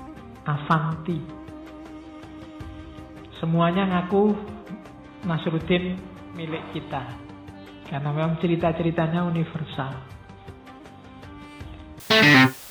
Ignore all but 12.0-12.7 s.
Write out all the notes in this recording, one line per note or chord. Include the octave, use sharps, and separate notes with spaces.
A3
D3
C3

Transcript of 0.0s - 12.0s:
Avanti. Semuanya ngaku Nasruddin milik kita. Karena memang cerita-ceritanya universal.